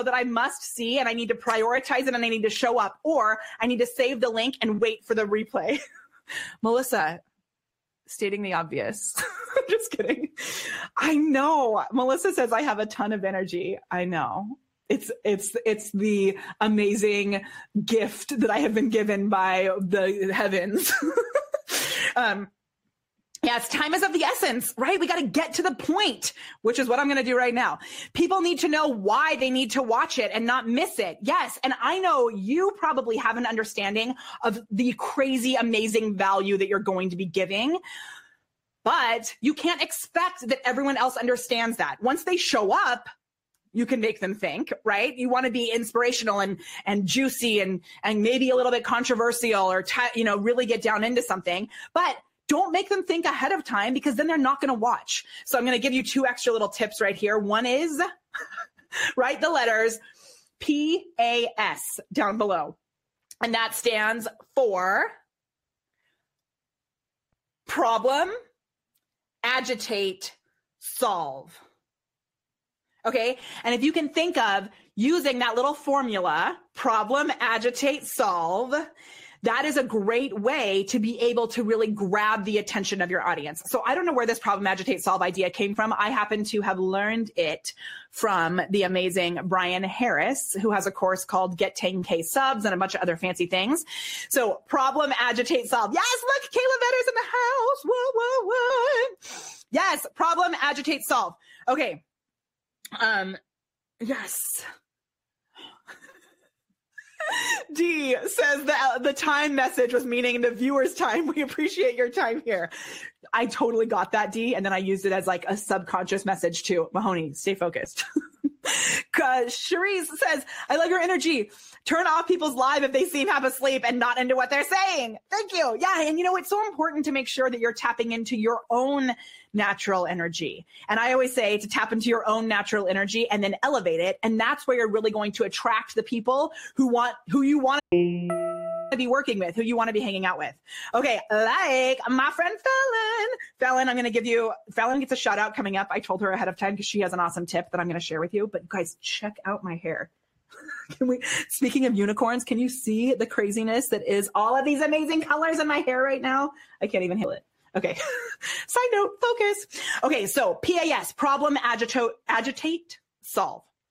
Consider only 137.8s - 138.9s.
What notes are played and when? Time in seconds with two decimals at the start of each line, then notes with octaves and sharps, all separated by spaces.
137.92 F3
138.30 E5